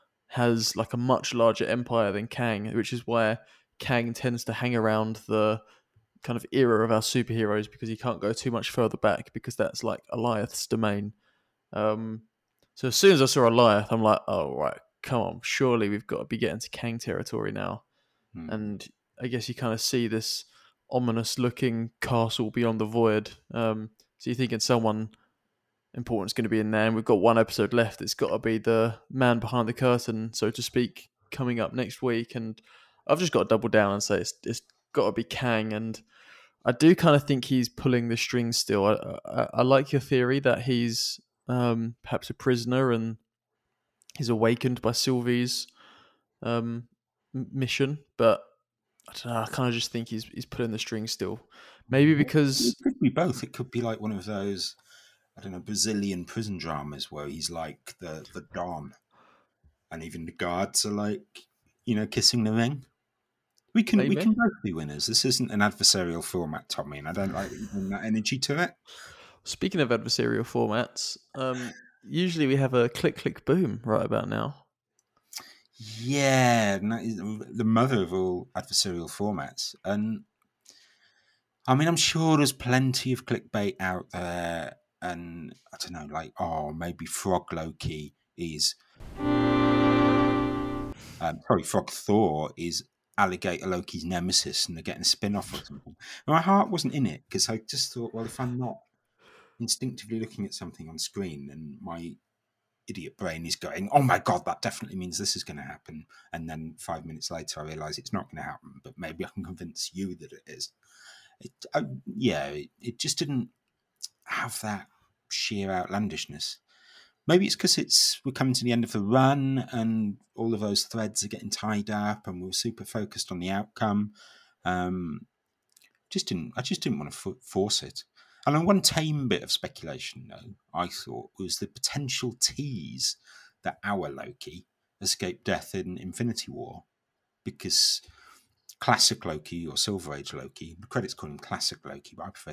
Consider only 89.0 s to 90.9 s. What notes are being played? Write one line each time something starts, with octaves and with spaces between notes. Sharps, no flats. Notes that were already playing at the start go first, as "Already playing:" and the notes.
A#2 C4 D4 G4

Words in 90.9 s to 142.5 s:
um, sorry, Frog Thor is Alligator Loki's nemesis and they're getting a spin off or something. My heart wasn't in it because I just thought, well, if I'm not instinctively looking at something on screen and my idiot brain is going, oh my God, that definitely means this is going to happen. And then five minutes later, I realize it's not going to happen, but maybe I can convince you that it is. It, I, yeah, it, it, just didn't have that sheer outlandishness. Maybe it's because it's we're coming to the end of the run and all of those threads are getting tied up and we're super focused on the outcome. Um, just didn't I just didn't want to force it. And one tame bit of speculation, though, I thought, was the potential tease that our Loki escaped death in Infinity War. Because classic Loki or Silver Age Loki, the credits call him classic Loki, but I prefer